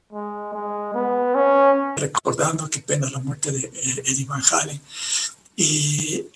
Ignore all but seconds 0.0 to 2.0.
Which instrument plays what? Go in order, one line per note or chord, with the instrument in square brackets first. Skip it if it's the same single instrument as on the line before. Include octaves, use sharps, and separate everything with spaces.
[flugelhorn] G#3
G#3
B3
C#4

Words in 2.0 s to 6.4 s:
recordando qué pena la muerte de eh, Eddie Van Halen. y